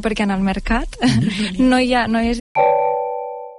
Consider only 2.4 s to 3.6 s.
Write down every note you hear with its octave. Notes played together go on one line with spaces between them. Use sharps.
B4 C#5 D5 G5 A5 D7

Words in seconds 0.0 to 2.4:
perquè en el mercat no hi ha noies